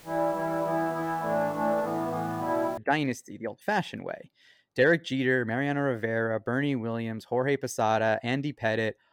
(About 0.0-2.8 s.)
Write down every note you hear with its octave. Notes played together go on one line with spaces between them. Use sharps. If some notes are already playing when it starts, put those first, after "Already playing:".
E3 G3 E4
E3 G3 E4
E3 B3 E4
E3 B3 E4
A2 E3 A3 D4
A2 E3 A3 D4
A2 E3 B3
A2 E3 B3
B2 G3 E4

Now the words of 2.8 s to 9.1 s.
dynasty the old fashioned way. Derek Jeter, Mariano Rivera, Bernie Williams, Jorge Posada, Andy Pettitte,